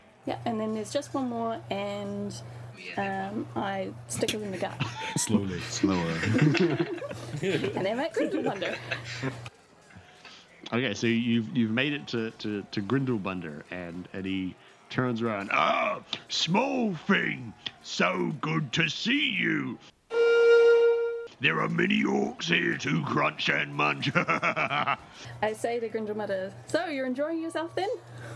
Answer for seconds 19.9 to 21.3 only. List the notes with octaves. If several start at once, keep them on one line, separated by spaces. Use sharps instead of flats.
A#4